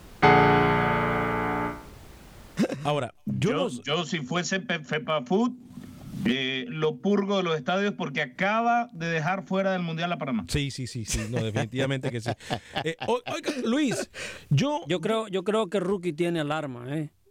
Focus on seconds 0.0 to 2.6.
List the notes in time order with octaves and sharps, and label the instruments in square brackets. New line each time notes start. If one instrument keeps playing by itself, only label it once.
[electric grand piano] A#1 D3 G#4 F#5 A5 C7